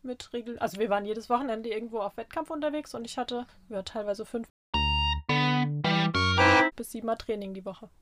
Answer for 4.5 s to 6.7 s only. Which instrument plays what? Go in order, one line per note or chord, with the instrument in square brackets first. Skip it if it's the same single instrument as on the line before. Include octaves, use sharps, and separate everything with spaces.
[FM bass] D2 [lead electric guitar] A#5
[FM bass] D3 [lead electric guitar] B3
[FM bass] E3 [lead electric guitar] G3
[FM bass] F#2 [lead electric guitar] A#4 [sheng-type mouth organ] C#6
[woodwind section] C4 D#4 E4 [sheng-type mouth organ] B4 G5 D6 [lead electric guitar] G#5 A#5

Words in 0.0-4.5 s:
Mit Regel. Also wir waren jedes Wochenende irgendwo auf Wettkampf unterwegs und ich hatte ja, teilweise fünf